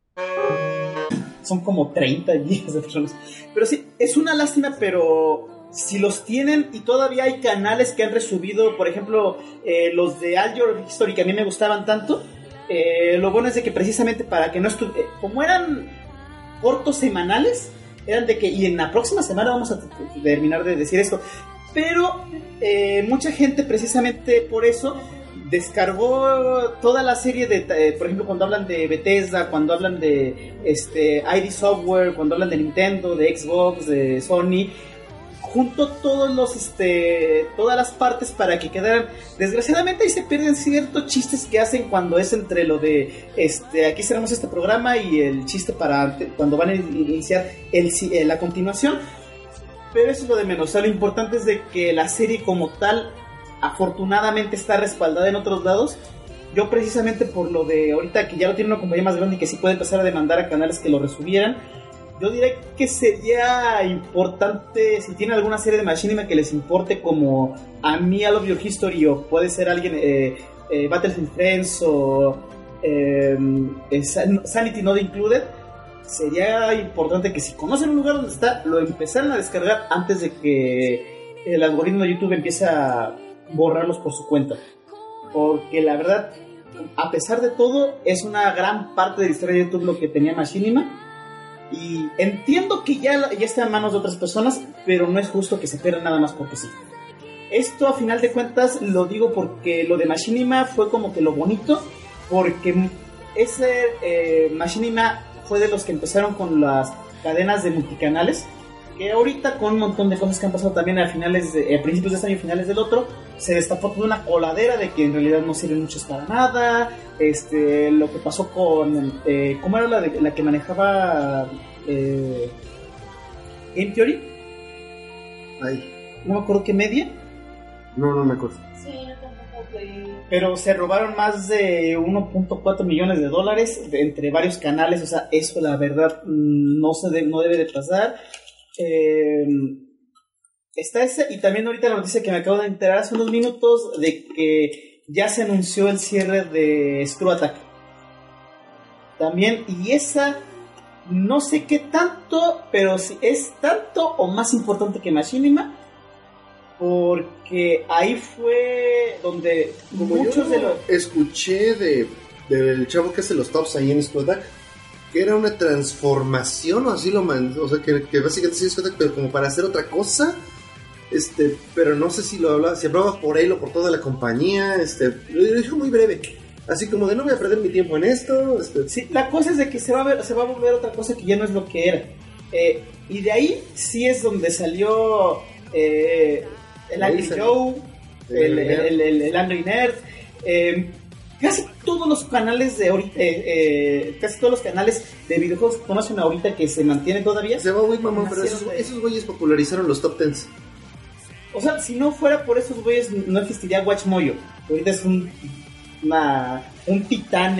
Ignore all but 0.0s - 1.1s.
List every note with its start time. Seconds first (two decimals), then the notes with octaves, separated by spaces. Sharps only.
0.17 F#3
0.37 G4 G#4 C5
0.50 D#3
0.95 D#3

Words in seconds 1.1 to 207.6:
Son como 30 días de personas. Pero sí, es una lástima, pero si los tienen y todavía hay canales que han resubido, por ejemplo, eh, los de All Your History que a mí me gustaban tanto, eh, lo bueno es de que precisamente para que no estu eh, como eran cortos semanales, eran de que, y en la próxima semana vamos a terminar de decir esto, pero mucha gente precisamente por eso descargó toda la serie de, por ejemplo, cuando hablan de Bethesda, cuando hablan de este ID Software, cuando hablan de Nintendo, de Xbox, de Sony, junto todos los este todas las partes para que quedaran. Desgraciadamente ahí se pierden ciertos chistes que hacen cuando es entre lo de este aquí cerramos este programa y el chiste para cuando van a iniciar el, eh, la continuación. Pero eso es lo de menos. O sea, lo importante es de que la serie como tal afortunadamente está respaldada en otros lados. Yo precisamente por lo de ahorita que ya lo tiene una compañía más grande y que sí puede empezar a demandar a canales que lo resubieran yo diré que sería importante, si tienen alguna serie de Machinima que les importe, como a mí I Love Your History, o puede ser alguien, eh, eh, Battlefield Friends, o eh, San- Sanity Not Included, sería importante que si conocen un lugar donde está, lo empezaran a descargar antes de que el algoritmo de YouTube empiece a borrarlos por su cuenta. Porque la verdad, a pesar de todo, es una gran parte de la historia de YouTube lo que tenía Machinima. Y entiendo que ya, ya está en manos de otras personas, pero no es justo que se pierda nada más porque sí. Esto a final de cuentas lo digo porque lo de Machinima fue como que lo bonito, porque ese eh, Machinima fue de los que empezaron con las cadenas de multicanales, que ahorita con un montón de cosas que han pasado también a finales de, a principios de este año y finales del otro, se destapó toda una coladera de que en realidad no sirven muchos para nada. Este, lo que pasó con, eh, ¿cómo era la, de- la que manejaba eh, Game Theory? ay, No me acuerdo qué media. No, no me acuerdo. Sí, yo tampoco fui. Pero se robaron más de 1.4 millones de dólares de- entre varios canales. O sea, eso la verdad mm, no, se de- no debe de pasar. Eh, está ese, y también ahorita la noticia que me acabo de enterar hace unos minutos de que ya se anunció el cierre de Screw Attack. También, y esa no sé qué tanto, pero si es tanto o más importante que Machinima. Porque ahí fue donde Como muchos yo de los escuché de del chavo que hace los tops ahí en Skodak, que era una transformación o así lo man, o sea que, que básicamente sí es Skodak, pero como para hacer otra cosa. Este, pero no sé si lo hablaba, si hablaba por él o por toda la compañía, este, lo dijo muy breve. Así como de no voy a perder mi tiempo en esto, este, Sí, la cosa es de que se va a ver, se va a volver otra cosa que ya no es lo que era. Eh, y de ahí sí es donde salió eh, el Angry. Joe, el, El Nerd. el- el- el Angry Nerd. eh, casi todos los canales de ahorita, eh, eh, casi todos los canales de videojuegos conocen ahorita que se mantienen todavía. se va muy mamón, pero esos, de- esos güeyes popularizaron los top tens. O sea, si no fuera por esos güeyes, no existiría Watch Moyo. Ahorita es un, una- un titán